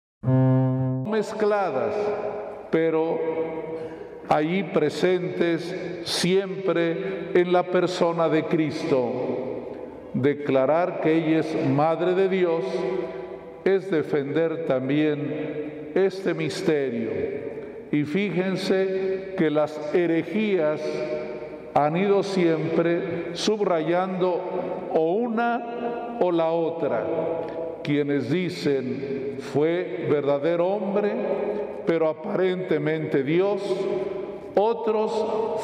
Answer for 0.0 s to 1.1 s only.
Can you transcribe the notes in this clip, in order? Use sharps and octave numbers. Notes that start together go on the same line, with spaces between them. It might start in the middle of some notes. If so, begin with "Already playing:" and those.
C3